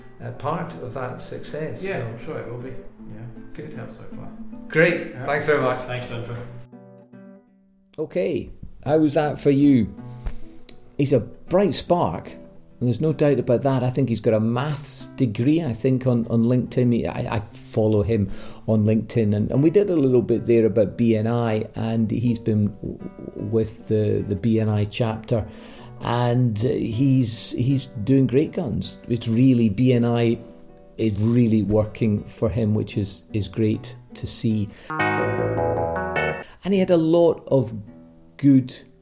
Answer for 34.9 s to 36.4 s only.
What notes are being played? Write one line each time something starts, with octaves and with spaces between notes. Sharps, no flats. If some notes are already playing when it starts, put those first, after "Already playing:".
Already playing: D#3
G#2 D#4 F#4
A1
A1
E2
E2
F#3
D#2 F#4 A4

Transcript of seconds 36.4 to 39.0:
And he had a lot of good,